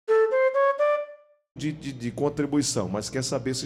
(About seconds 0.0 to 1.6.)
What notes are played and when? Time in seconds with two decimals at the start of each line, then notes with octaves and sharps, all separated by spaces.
0.08 A4
0.31 C5
0.54 C#5
0.79 D5